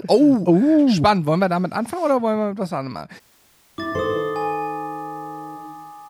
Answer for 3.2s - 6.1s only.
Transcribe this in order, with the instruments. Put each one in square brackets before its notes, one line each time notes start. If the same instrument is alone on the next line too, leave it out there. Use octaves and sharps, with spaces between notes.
[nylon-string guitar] E4 [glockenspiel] D6 A6
[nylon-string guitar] D#3 A4 C5 [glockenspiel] C6 D#6
[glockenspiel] G#5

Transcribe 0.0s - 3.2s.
Oh, spannend. Wollen wir damit anfangen oder wollen wir mit was anderem an?